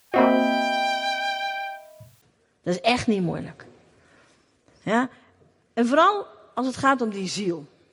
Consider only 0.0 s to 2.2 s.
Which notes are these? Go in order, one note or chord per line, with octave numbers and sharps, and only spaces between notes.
A#3 C4 F#4 D#5 E5 G5 B5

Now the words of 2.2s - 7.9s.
Dat is echt niet moeilijk. Ja? En vooral als het gaat om die ziel.